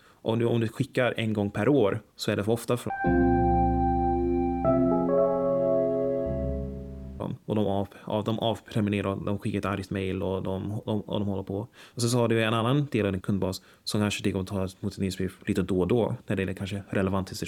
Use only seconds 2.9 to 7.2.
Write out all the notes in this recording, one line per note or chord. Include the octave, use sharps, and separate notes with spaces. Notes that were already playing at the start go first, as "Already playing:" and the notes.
Already playing: G5
C2 A#2 F3 C4 F4
C3 F3 C4 F4 E5
G#4
C#5
E5
C#2 C3 G3